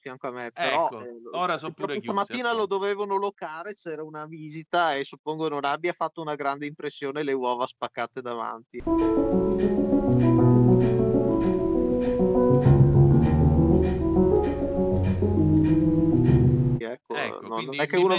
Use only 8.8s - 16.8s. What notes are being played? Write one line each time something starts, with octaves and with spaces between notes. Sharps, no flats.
E4
A4
C#4
F#3
G#3
G#3
C#4
C#4
B2
E4
B2
G#3
F#3
A3
A3
C#4
E4
F#3
E4
B3
B3
B3
F#3
B3
C#3
C#2
C#2
C#2
D#2
D#2
C#3
E3
F#3
F#3
E4
F#3
G#4
C#4
C#4
F#3
F#2
F#2
G#3
D#3
D#4
E3
E3
E3
B2
C#2
C#2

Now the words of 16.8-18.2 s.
Ecco, ecco non, non è che uno